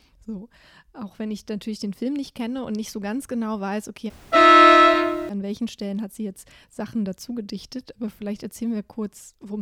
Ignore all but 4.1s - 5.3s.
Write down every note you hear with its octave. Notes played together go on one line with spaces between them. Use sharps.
D#4 F4 E5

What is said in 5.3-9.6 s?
an welchen Stellen hat sie jetzt Sachen dazu gedichtet, aber vielleicht erzählen wir kurz, worum